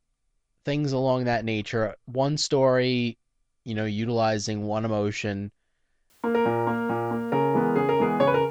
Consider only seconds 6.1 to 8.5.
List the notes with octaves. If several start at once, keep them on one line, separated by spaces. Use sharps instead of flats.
A#3
A#4
A#2
A#3
A#2
A#3
C#3 A#4
E3 G#3 B3
C#3 G#4
A#4
E3 G#3 B3 G#4
C#3 C#5
B4
A#4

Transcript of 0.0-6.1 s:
things along that nature. One story, you know, utilizing one emotion.